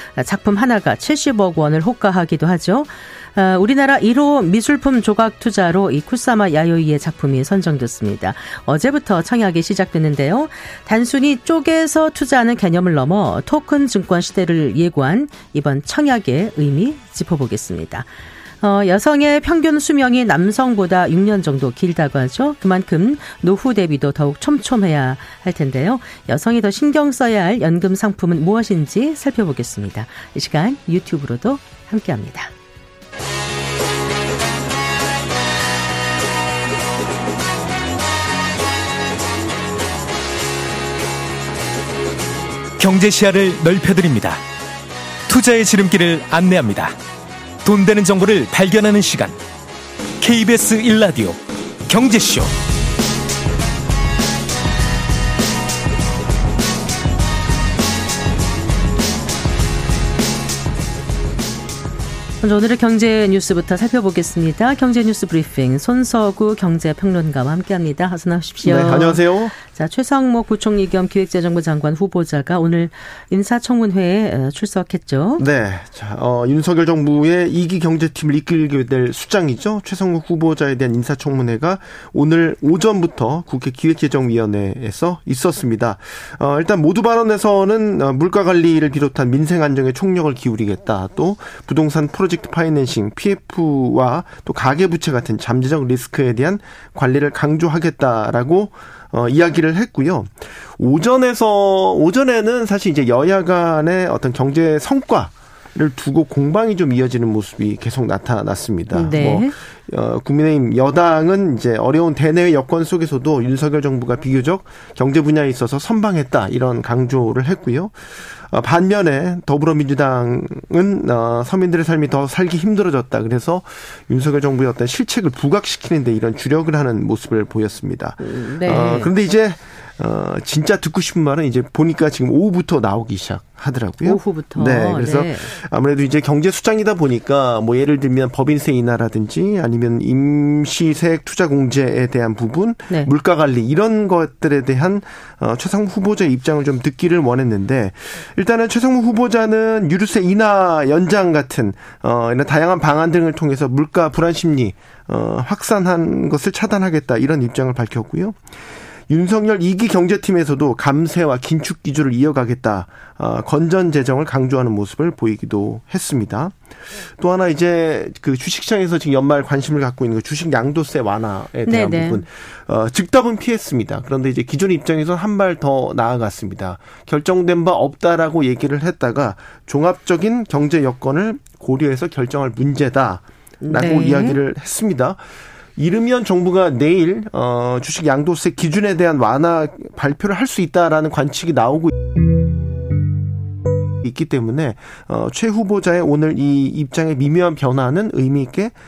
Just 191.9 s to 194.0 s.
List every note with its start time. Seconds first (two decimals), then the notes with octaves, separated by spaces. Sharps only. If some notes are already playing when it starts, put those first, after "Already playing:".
Already playing: C2 B2 B4
192.16 E2 C3 E3
192.90 G2 D3
193.65 G2 D3 B4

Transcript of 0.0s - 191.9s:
작품 하나가 70억 원을 호가하기도 하죠. 아, 우리나라 1호 미술품 조각 투자로 이 쿠사마 야요이의 작품이 선정됐습니다. 어제부터 청약이 시작됐는데요. 단순히 쪼개서 투자하는 개념을 넘어 토큰 증권 시대를 예고한 이번 청약의 의미 짚어보겠습니다. 어, 여성의 평균 수명이 남성보다 6년 정도 길다고 하죠. 그만큼 노후 대비도 더욱 촘촘해야 할 텐데요. 여성이 더 신경 써야 할 연금 상품은 무엇인지 살펴보겠습니다. 이 시간 유튜브로도 함께합니다. 경제 시야를 넓혀드립니다. 투자의 지름길을 안내합니다. 돈 되는 정보를 발견하는 시간. KBS 1라디오 경제쇼. 먼저 오늘의 경제 뉴스부터 살펴보겠습니다. 경제 뉴스 브리핑 손서구 경제평론가와 함께합니다. 어서 나오십시오. 네, 안녕하세요. 자, 최상목 부총리 겸 기획재정부 장관 후보자가 오늘 인사청문회에 어, 출석했죠. 네. 자, 어, 윤석열 정부의 이기 경제팀을 이끌게 될 수장이죠. 최상목 후보자에 대한 인사청문회가 오늘 오전부터 국회 기획재정위원회에서 있었습니다. 어, 일단 모두 발언에서는 어, 물가 관리를 비롯한 민생 안정에 총력을 기울이겠다. 또 부동산 프로젝트 파이낸싱, PF와 또 가계 부채 같은 잠재적 리스크에 대한 관리를 강조하겠다라고 어, 이야기를 했고요. 오전에서 오전에는 사실 이제 여야 간의 어떤 경제 성과 를 두고 공방이 좀 이어지는 모습이 계속 나타났습니다. 네. 뭐 어, 국민의힘 여당은 이제 어려운 대내외 여건 속에서도 윤석열 정부가 비교적 경제 분야에 있어서 선방했다 이런 강조를 했고요. 어, 반면에 더불어민주당은 어, 서민들의 삶이 더 살기 힘들어졌다. 그래서 윤석열 정부의 어떤 실책을 부각시키는데 이런 주력을 하는 모습을 보였습니다. 네. 어, 그런데 이제 어, 진짜 듣고 싶은 말은 이제 보니까 지금 오후부터 나오기 시작하더라고요. 오후부터. 네. 그래서 네. 아무래도 이제 경제 수장이다 보니까 뭐 예를 들면 법인세 인하라든지 아니면 임시세액 투자 공제에 대한 부분, 네. 물가 관리 이런 것들에 대한 어, 최상무 후보자의 입장을 좀 듣기를 원했는데 일단은 최상무 후보자는 유류세 인하 연장 같은 어, 이런 다양한 방안 등을 통해서 물가 불안 심리 어, 확산한 것을 차단하겠다 이런 입장을 밝혔고요. 윤석열 2기 경제팀에서도 감세와 긴축 기조를 이어가겠다. 어, 건전 재정을 강조하는 모습을 보이기도 했습니다. 또 하나 이제 그 주식시장에서 지금 연말 관심을 갖고 있는 그 주식 양도세 완화에 대한 네네. 부분 어, 즉답은 피했습니다. 그런데 이제 기존 입장에서 한 발 더 나아갔습니다. 결정된 바 없다라고 얘기를 했다가 종합적인 경제 여건을 고려해서 결정할 문제다라고 네. 이야기를 했습니다. 이르면 정부가 내일 어 주식 양도세 기준에 대한 완화 발표를 할 수 있다라는 관측이 나오고